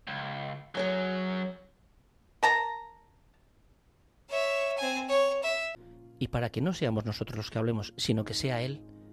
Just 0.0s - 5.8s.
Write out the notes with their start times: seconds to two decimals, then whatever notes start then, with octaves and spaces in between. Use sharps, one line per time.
0.07 C#2
0.75 F#2 F#3 G#4 C#5 G#5
2.43 A#4 A5 A#5
4.29 C#5 E5
4.77 C4 G#5
5.09 C#5
5.43 E5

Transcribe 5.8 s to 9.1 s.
y para que no seamos nosotros los que hablemos, sino que sea Él